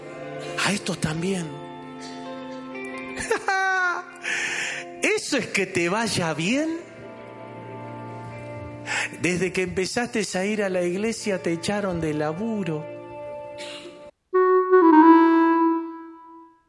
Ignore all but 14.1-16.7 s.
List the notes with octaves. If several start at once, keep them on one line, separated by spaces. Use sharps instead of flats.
F#4
F#4
E4
D#4
E4